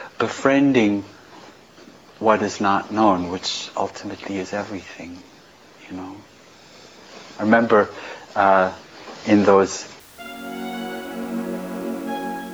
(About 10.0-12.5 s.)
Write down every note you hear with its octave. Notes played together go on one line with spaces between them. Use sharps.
F#3 A#3 C#4 E4 F5
F#5
G#5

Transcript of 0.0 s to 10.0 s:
befriending what is not known, which ultimately is everything you know. I remember uh, in those